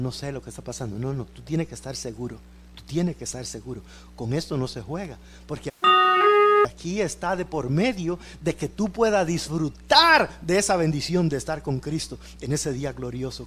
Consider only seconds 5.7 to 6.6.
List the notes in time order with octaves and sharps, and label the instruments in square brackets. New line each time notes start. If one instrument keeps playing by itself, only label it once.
[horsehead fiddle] F#4 [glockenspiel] D#6 A#6 F7
[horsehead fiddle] G#4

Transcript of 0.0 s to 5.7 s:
no sé lo que está pasando. No, no, tú tienes que estar seguro. Tú tienes que estar seguro. Con esto no se juega, porque